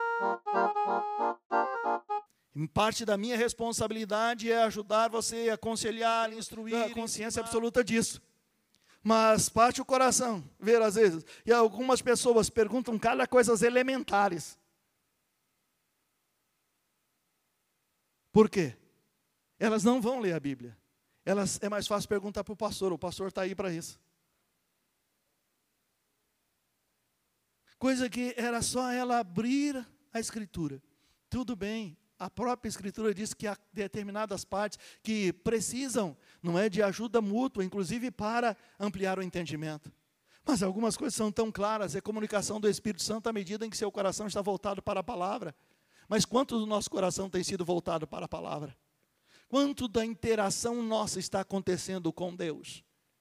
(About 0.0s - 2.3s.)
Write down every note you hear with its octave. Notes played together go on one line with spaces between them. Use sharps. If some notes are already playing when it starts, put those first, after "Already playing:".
Already playing: A#4
G3 A#3 F4
G#4
G3 A#3 F4 G4
G#4
G#4
G3 A#3 F4
A#3 D4 F4
A#3 D4 F4 G4
C5
A#4
A#3 D4 F4 G#4
G#4